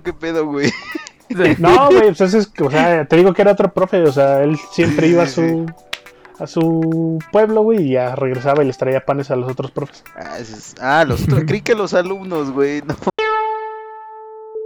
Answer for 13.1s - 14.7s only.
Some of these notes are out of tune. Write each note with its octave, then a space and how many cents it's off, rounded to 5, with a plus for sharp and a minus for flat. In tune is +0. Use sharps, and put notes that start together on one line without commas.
A4 -10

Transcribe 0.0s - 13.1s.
¿Qué pedo, güey? No, güey, pues es, o sea, te digo que era otro profe, o sea, él siempre iba a su a su pueblo, güey, y ya regresaba y les traía panes a los otros profes. Ah, ah los otros, creí que los alumnos, güey, no.